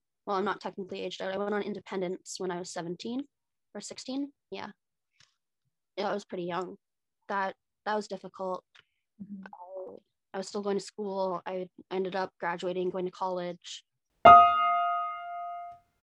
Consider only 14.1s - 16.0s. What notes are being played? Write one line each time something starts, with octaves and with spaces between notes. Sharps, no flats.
F5 D#6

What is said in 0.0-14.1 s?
well i'm not technically aged out i went on independence when i was 17 or 16 yeah yeah i was pretty young that that was difficult Mhm. I was still going to school. I ended up graduating, going to college,